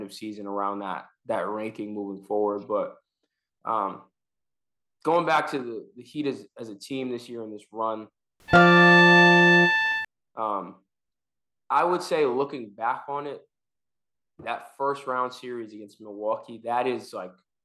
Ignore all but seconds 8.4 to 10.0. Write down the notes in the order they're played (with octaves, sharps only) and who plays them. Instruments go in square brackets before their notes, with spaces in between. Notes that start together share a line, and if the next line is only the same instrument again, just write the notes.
[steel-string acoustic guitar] F3 [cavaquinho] D5 F5 [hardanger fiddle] A5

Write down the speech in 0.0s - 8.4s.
of season around that that ranking moving forward. But um, going back to the, the Heat as, as a team this year in this run,